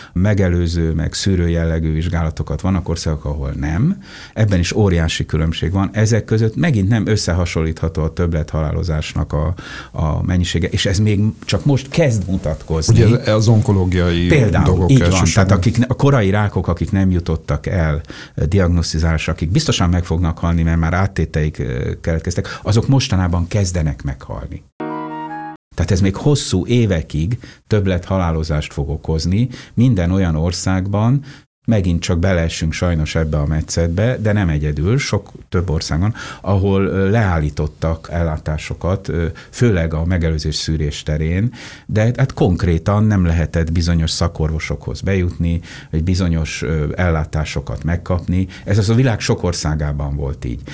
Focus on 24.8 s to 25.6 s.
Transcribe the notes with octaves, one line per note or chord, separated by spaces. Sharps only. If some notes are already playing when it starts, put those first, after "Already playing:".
Already playing: D#3 A#3 D#4 F#4
B5
A#5
G#5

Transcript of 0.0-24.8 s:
megelőző, meg szűrő jellegű vizsgálatokat, vannak országok, ahol nem. Ebben is óriási különbség van. Ezek között megint nem összehasonlítható a többlet halálozásnak a, a mennyisége, és ez még csak most kezd mutatkozni. Ugye az onkológiai Például, dolgok így van, tehát akik, a korai rákok, akik nem jutottak el diagnosztizálásra, akik biztosan meg fognak halni, mert már áttéteik keletkeztek, azok mostanában kezdenek meghalni.